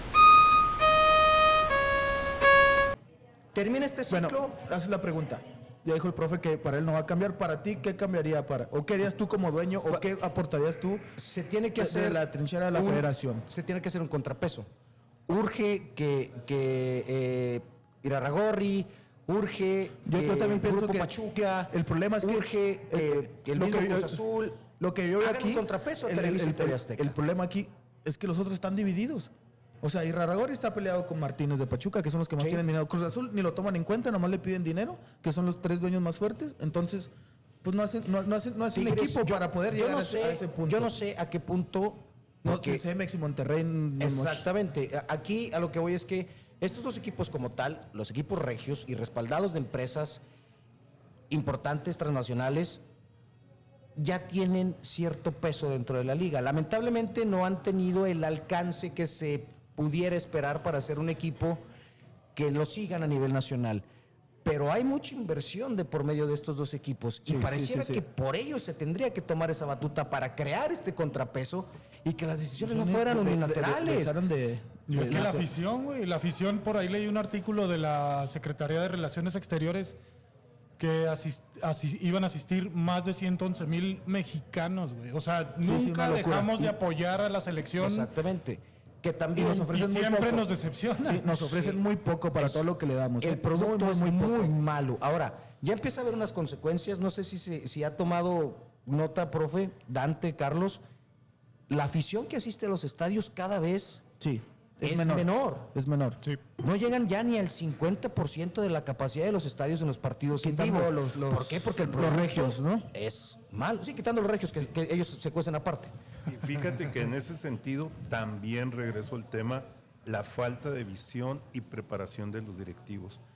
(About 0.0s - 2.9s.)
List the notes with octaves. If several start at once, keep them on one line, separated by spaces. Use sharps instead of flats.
D#6
D#5
C#5
C#5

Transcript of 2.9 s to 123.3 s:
Termina este ciclo. Bueno, haz la pregunta. Ya dijo el profe que para él no va a cambiar. ¿Para ti qué cambiaría? para ¿O qué harías tú como dueño? ¿O qué aportarías tú? se tiene que de hacer la trinchera de la un- federación. Se tiene que hacer un contrapeso. Urge que, que eh, Irarragorri, urge Yo, que yo también pienso Grupo que Pachuca, el problema es que urge que el mismo que yo- Cruz Azul Lo que yo veo aquí, un contrapeso el, el- el- el- el problema aquí es que los otros están divididos. O sea, Iraragorri está peleado con Martínez de Pachuca, que son los que más Sí. tienen dinero. Cruz Azul ni lo toman en cuenta, nomás le piden dinero, que son los tres dueños más fuertes. Entonces, pues no hacen, no, no hacen, no hacen equipo yo- para poder llegar no a, ese- sé, a ese punto. Yo no sé a qué punto. No, que Cemex y Monterrey. Exactamente. Aquí a lo que voy es que estos dos equipos como tal, los equipos regios y respaldados de empresas importantes transnacionales, ya tienen cierto peso dentro de la liga. Lamentablemente no han tenido el alcance que se pudiera esperar para ser un equipo que lo sigan a nivel nacional. Pero hay mucha inversión de por medio de estos dos equipos y Sí, pareciera sí, sí. que por ello se tendría que tomar esa batuta para crear este contrapeso y que las decisiones no fueran de- de- de- unilaterales. es que la afición, güey, la afición, por ahí leí un artículo de la Secretaría de Relaciones Exteriores que asis- asis- iban a asistir más de 111 mil mexicanos, güey. O sea, sí, nunca dejamos de apoyar a la selección Exactamente. Que Y también nos y ofrecen muy siempre poco. nos decepciona. Sí, nos ofrecen Sí. muy poco para todo lo que le damos. ¿eh? el producto Muy, es muy, muy, malo. Ahora, ya empieza a haber unas consecuencias. No sé si, si ha tomado nota, profe, Dante, Carlos. La afición que asiste a los estadios cada vez Sí, es, menor. Es menor. Sí. No llegan ya ni al 50% de la capacidad de los estadios en los partidos en vivo. los- los- ¿Por qué? Porque el los regios, ¿no? Es malo. Sí, quitando los regios, que, que ellos se cuecen aparte. Y fíjate que en ese sentido también regresó el tema, la falta de visión y preparación de los directivos.